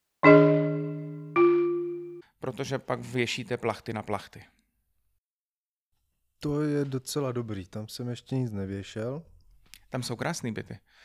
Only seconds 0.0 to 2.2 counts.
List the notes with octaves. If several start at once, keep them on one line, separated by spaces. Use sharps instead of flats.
D#3 D4 G#4 D#5
F4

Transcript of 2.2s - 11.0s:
protože pak věšíte plachty na plachty. To je docela dobrý, tam jsem ještě nic nevěšel. Tam jsou krásné byty.